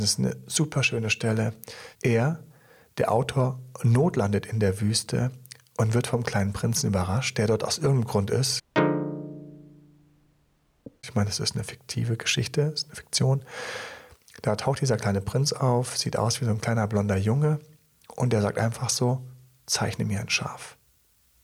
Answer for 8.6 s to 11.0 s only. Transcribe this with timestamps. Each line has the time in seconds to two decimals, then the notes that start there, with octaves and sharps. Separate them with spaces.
8.76 D3 F3 G#3 D#4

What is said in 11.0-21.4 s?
Ich meine, es ist eine fiktive Geschichte, es ist eine Fiktion. Da taucht dieser kleine Prinz auf, sieht aus wie so ein kleiner blonder Junge und der sagt einfach so, zeichne mir ein Schaf.